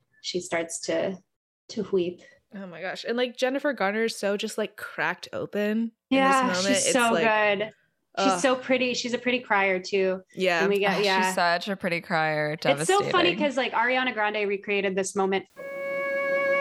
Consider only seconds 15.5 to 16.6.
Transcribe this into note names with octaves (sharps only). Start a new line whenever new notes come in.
C#5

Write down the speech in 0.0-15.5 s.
she starts to to weep. Oh my gosh. And like Jennifer Garner is so just like cracked open. Yeah, in this moment. she's so like, good. She's ugh, so pretty. She's a pretty crier too. yeah. And we got Ah, yeah. she's such a pretty crier It's so funny because like Ariana Grande recreated this moment